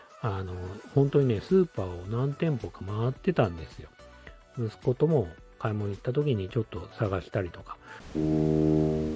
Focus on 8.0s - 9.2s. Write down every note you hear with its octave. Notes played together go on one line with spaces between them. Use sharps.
D#2